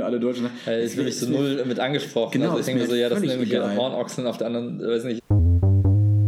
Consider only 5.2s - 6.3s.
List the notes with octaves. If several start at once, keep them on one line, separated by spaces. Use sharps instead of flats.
G#2
E2
F2
G2
G2
G#2